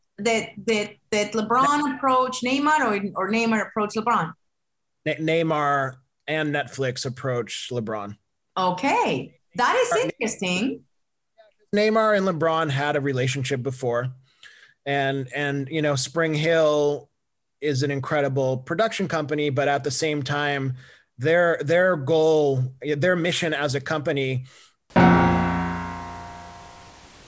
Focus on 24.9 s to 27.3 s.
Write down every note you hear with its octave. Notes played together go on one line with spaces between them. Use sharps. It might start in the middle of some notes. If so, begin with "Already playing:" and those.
A#1 F2 F#5